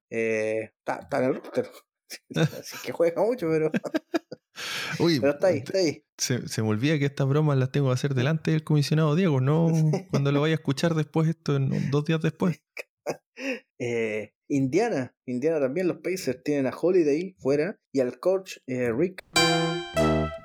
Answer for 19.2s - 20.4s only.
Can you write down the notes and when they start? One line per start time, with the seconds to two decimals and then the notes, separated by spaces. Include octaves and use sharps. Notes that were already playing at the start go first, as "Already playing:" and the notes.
19.36 E3 F4 G5
19.97 D#2 E5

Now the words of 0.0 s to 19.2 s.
Está en el roster. Así que juega mucho, pero... Uy, Pero está ahí, está ahí. Se, me olvida que estas bromas las tengo que hacer delante del comisionado Diego, no cuando lo vaya a escuchar después, esto en dos días después. Eh, Indiana, Indiana también, los Pacers tienen a Holiday fuera y al coach eh, Rick